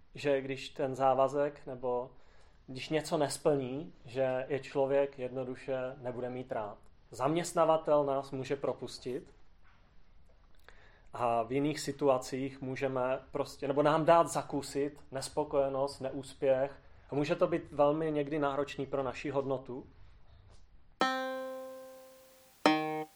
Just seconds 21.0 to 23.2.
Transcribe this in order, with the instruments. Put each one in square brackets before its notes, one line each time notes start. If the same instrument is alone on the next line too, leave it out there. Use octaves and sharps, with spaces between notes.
[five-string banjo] C4
D#3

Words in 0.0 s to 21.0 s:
že když ten závazek nebo když něco nesplní, že je člověk jednoduše nebude mít rád. Zaměstnavatel nás může propustit a v jiných situacích můžeme prostě, nebo nám dát zakusit nespokojenost, neúspěch a může to být velmi někdy náročný pro naši hodnotu,